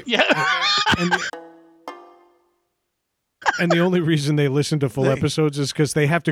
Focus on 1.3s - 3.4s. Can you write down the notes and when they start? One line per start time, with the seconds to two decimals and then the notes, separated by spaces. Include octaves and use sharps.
1.33 E3
1.88 F4 G4